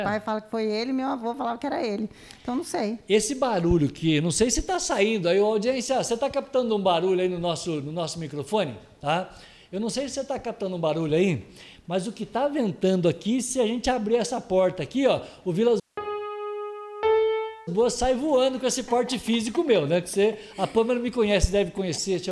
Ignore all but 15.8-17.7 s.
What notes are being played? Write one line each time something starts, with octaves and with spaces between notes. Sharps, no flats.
G#4
A4